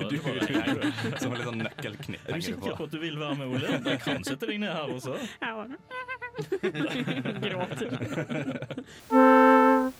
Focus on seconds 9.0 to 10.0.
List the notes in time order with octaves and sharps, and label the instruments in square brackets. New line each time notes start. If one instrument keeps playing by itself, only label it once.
[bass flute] C4 [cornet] A4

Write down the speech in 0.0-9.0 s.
du, du, du, som en litt sånn nøkkelknipp Er du henger du sikker på. at du vil være med, Ole? Jeg kan sette deg ned her også. Jeg gråter.